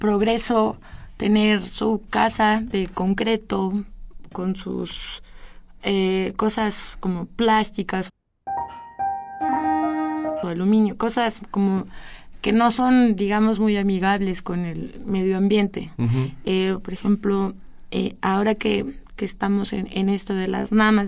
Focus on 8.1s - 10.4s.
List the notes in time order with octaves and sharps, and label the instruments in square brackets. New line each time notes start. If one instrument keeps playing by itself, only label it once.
[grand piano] G5
A#5
G5
[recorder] D#4 [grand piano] G5
[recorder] C4
[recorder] D#4 [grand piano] A#5
[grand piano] G5
F5
D#5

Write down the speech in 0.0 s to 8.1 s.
progreso tener su casa de concreto con sus eh, cosas como plásticas